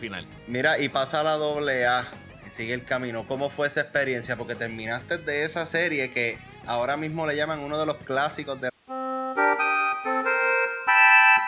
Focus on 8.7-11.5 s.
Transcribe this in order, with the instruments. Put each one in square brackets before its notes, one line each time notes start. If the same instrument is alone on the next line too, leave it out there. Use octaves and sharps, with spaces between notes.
[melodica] C4
D4 G4 A#4
G5 D#6
C4 A4
A#4 C5
G5 A5 B5 E6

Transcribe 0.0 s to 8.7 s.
final. Mira, y pasa la doble A, sigue el camino. ¿Cómo fue esa experiencia? Porque terminaste de esa serie que ahora mismo le llaman uno de los clásicos de